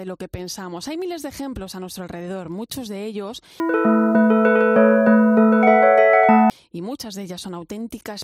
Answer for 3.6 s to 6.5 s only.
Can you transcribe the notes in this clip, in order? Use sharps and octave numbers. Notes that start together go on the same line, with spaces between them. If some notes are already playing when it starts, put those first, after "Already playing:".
Already playing: E4
B4
A4
A3
A3 B4
A4
A4 B4
A4
B4
A3 C#5
A3 B4
A3 A4
B4
F#5
A4 E5
C#5
A4 E5
F#5
F#5
A3 A5